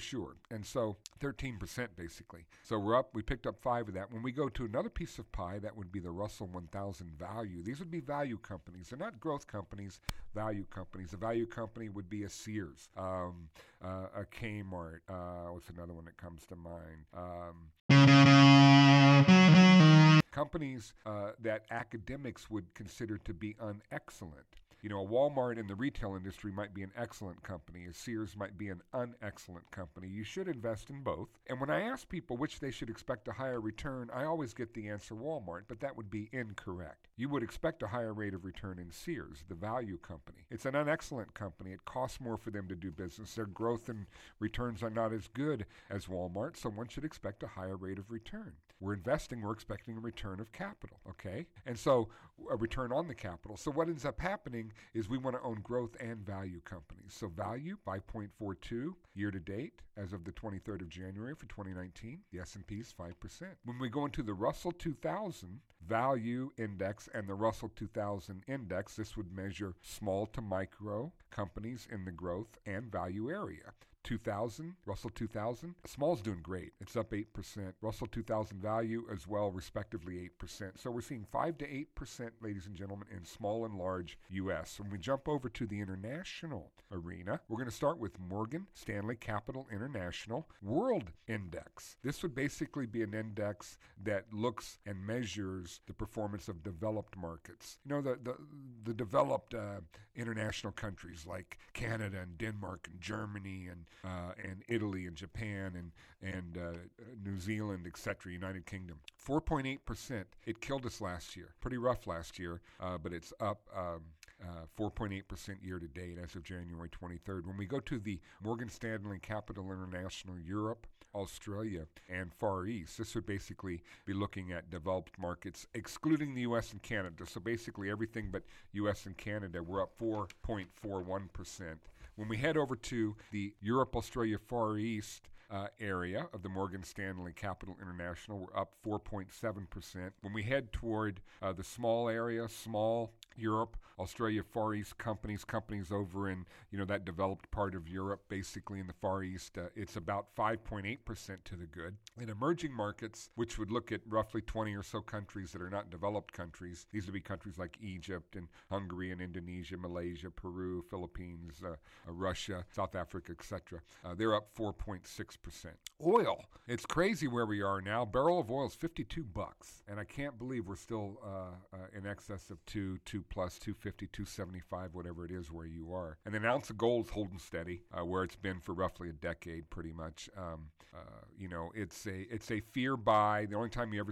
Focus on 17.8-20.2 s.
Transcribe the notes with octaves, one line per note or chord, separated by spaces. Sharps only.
C#3
C#3
C#3
F#3
D#3
F#3
D#3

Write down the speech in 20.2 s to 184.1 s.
companies uh, that academics would consider to be unexcellent. You know, a Walmart in the retail industry might be an excellent company, a Sears might be an unexcellent company. You should invest in both. And when I ask people which they should expect a higher return, I always get the answer Walmart, but that would be incorrect. You would expect a higher rate of return in Sears, the value company. It's an unexcellent company. It costs more for them to do business. Their growth and returns are not as good as Walmart, so one should expect a higher rate of return. We're investing, we're expecting a return of capital, okay? And so a return on the capital. So what ends up happening is we want to own growth and value companies. So value 5.42 year to date as of the 23rd of January for 2019. The S&P is 5%. When we go into the Russell 2000 value index and the Russell 2000 index, this would measure small to micro companies in the growth and value area. 2000, Russell 2000. Small's doing great. It's up 8%. Russell 2000 value as well, respectively 8%. So we're seeing 5 to 8%, ladies and gentlemen, in small and large U.S. When we jump over to the international arena, we're going to start with Morgan Stanley Capital International World Index. This would basically be an index that looks and measures the performance of developed markets. You know, the, the, the developed uh, international countries like Canada and Denmark and Germany and uh, and Italy and Japan and and uh, New Zealand, etc., United Kingdom. 4.8 percent. It killed us last year. Pretty rough last year, uh, but it's up. Um, 4.8% uh, year to date as of January 23rd. When we go to the Morgan Stanley Capital International Europe, Australia, and Far East, this would basically be looking at developed markets, excluding the U.S. and Canada. So basically everything but U.S. and Canada, we're up 4.41%. When we head over to the Europe, Australia, Far East uh, area of the Morgan Stanley Capital International, we're up 4.7%. When we head toward uh, the small area, small Europe, Australia, Far East companies, companies over in you know that developed part of Europe, basically in the Far East, uh, it's about 5.8% to the good. In emerging markets, which would look at roughly 20 or so countries that are not developed countries, these would be countries like Egypt and Hungary and Indonesia, Malaysia, Peru, Philippines, uh, uh, Russia, South Africa, etc. Uh, they're up 4.6%. Oil, it's crazy where we are now. Barrel of oil is 52 bucks, and I can't believe we're still uh, uh, in excess of two, two plus 250, 275, whatever it is where you are. And an ounce of gold is holding steady uh, where it's been for roughly a decade, pretty much. Um, uh, you know, it's a it's a fear buy. The only time you ever